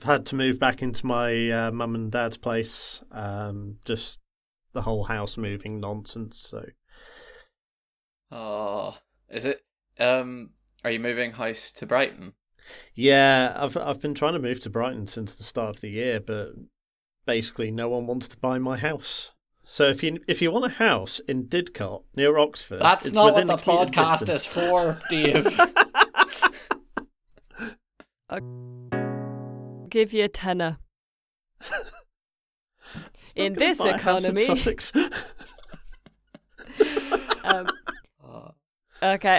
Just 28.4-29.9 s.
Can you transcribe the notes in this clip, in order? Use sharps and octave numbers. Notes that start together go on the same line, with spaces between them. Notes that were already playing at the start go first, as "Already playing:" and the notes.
Already playing: B2
B2 G#3 C#4 F#4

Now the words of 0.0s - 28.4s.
had to move back into my uh, mum and dad's place. Um, just the whole house moving nonsense. So oh, is it? Um, are you moving house to Brighton? yeah, I've I've been trying to move to Brighton since the start of the year, but basically no one wants to buy my house. So if you if you want a house in Didcot near Oxford, That's not what the a commuting podcast distance. is for, Dave. I'll